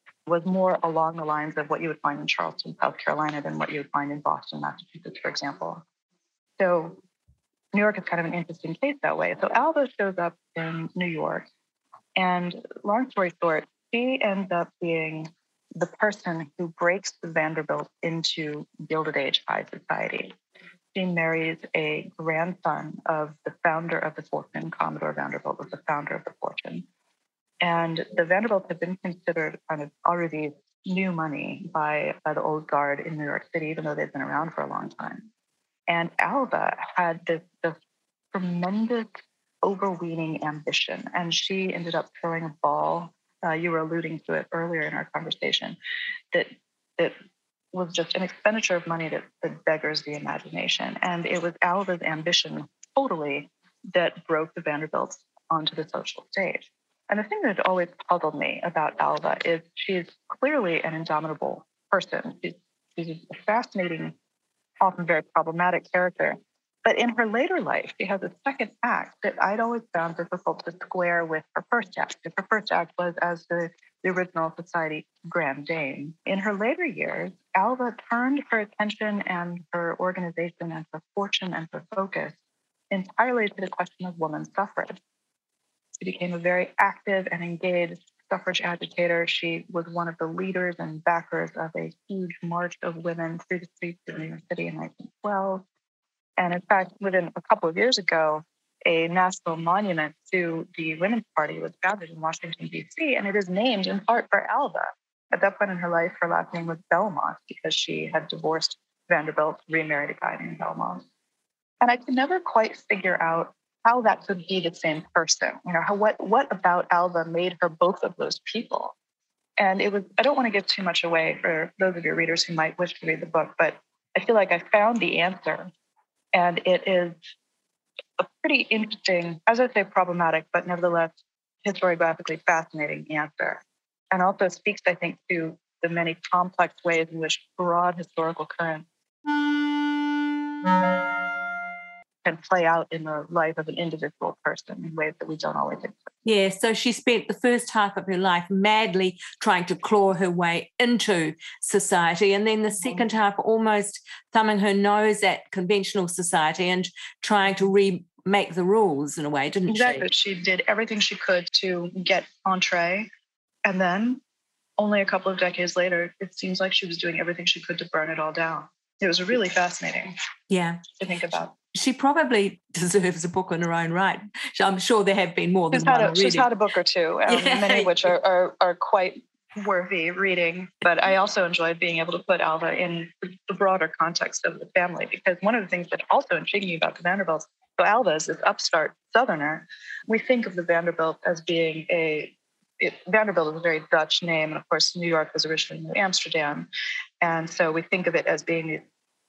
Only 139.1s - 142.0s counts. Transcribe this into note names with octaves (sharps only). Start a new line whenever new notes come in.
D4
F#3
F5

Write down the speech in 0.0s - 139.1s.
was more along the lines of what you would find in Charleston, South Carolina, than what you would find in Boston, Massachusetts, for example. So New York is kind of an interesting case that way. So Alva shows up in New York, and long story short, she ends up being the person who breaks the Vanderbilt into Gilded Age high society she marries a grandson of the founder of the fortune. Commodore Vanderbilt was the founder of the fortune. And the Vanderbilts have been considered kind of already new money by, by the old guard in New York City, even though they've been around for a long time. And Alva had this, this tremendous overweening ambition. And she ended up throwing a ball. Uh, you were alluding to it earlier in our conversation that that was just an expenditure of money that, that beggars the imagination. And it was Alva's ambition totally that broke the Vanderbilts onto the social stage. And the thing that always puzzled me about Alva is she's clearly an indomitable person. She's, she's a fascinating, often very problematic character. But in her later life, she has a second act that I'd always found difficult to square with her first act. If Her first act was as the the original society Grand Dame. In her later years, Alva turned her attention and her organization and her fortune and her focus entirely to the question of women's suffrage. She became a very active and engaged suffrage agitator. She was one of the leaders and backers of a huge march of women through the streets of New York City in 1912. And in fact, within a couple of years ago, a national monument to the Women's Party was founded in Washington, D.C., and it is named in part for Alva. At that point in her life, her last name was Belmont because she had divorced Vanderbilt, remarried a guy named Belmont. And I could never quite figure out how that could be the same person. You know, how, what, what about Alva made her both of those people? And it was, I don't want to give too much away for those of your readers who might wish to read the book, but I feel like I found the answer. And it is a pretty interesting, as I say, problematic, but nevertheless historiographically fascinating answer. And also speaks, I think, to the many complex ways in which broad historical currents